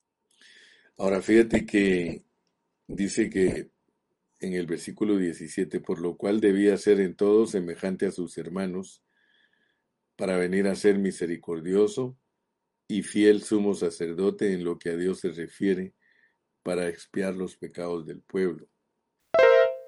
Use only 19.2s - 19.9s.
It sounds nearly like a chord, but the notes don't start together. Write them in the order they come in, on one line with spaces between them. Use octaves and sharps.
E5 C5 A#4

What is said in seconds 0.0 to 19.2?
Ahora fíjate que dice que en el versículo 17, por lo cual debía ser en todo semejante a sus hermanos, para venir a ser misericordioso y fiel sumo sacerdote en lo que a Dios se refiere, para expiar los pecados del pueblo.